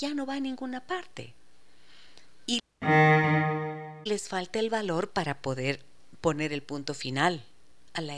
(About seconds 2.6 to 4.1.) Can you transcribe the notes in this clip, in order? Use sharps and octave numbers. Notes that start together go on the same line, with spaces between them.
D#3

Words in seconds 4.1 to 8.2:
les falta el valor para poder poner el punto final a la